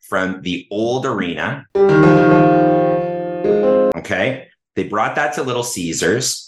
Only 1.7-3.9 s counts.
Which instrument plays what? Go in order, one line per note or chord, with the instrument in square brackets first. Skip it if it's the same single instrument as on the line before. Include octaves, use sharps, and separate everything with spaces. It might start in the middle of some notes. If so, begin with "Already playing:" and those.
[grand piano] G3
D#3
F3
D#3
F3
G#3
C4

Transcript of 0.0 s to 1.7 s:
from the old arena.